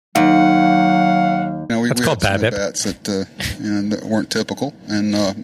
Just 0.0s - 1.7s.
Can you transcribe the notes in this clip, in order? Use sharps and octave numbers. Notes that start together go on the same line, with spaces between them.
D#2 F#3 F5 F#5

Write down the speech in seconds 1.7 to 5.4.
know we, That's we had some BABIP. bats that uh, you know that weren't typical, and uh,